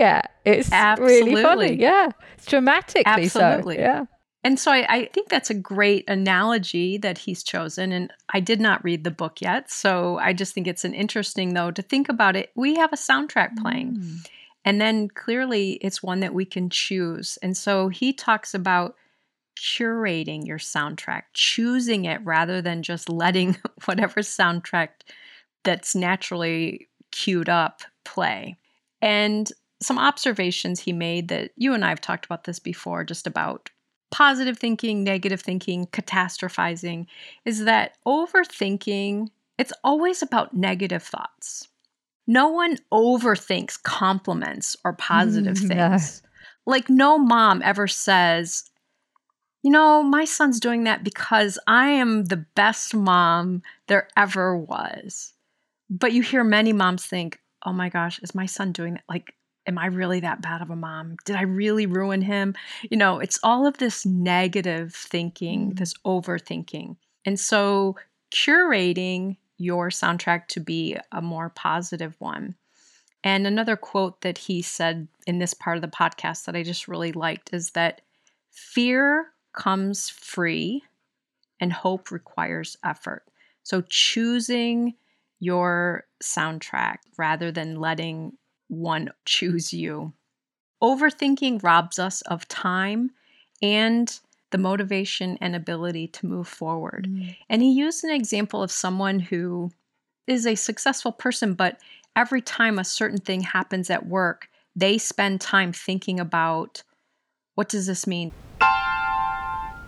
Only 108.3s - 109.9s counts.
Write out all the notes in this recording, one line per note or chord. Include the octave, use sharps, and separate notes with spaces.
G5 A5 C6 F6 E7